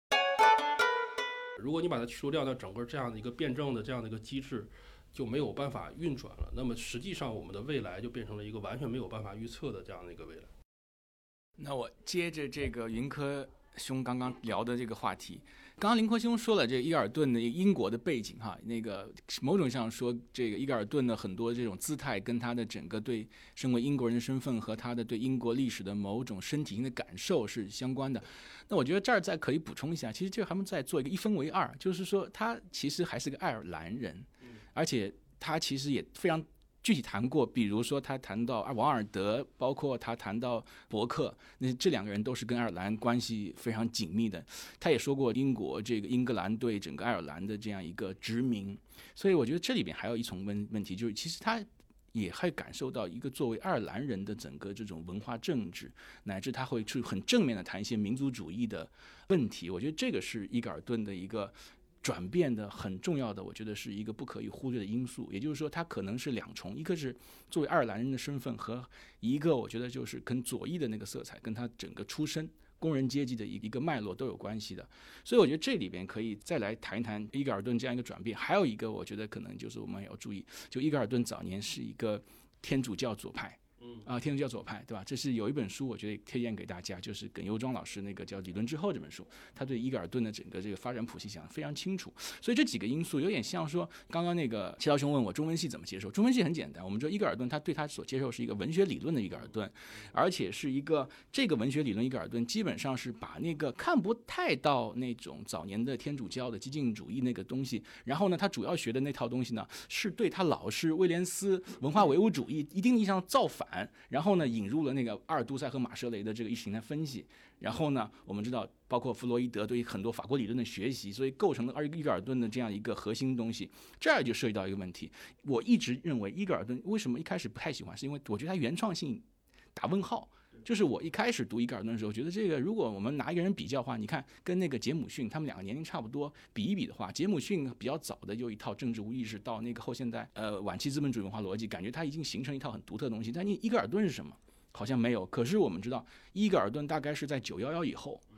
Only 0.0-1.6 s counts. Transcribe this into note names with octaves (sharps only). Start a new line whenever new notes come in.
C#5 F#5 G#5
A4 B4 D5
D4
A#4 B4
B4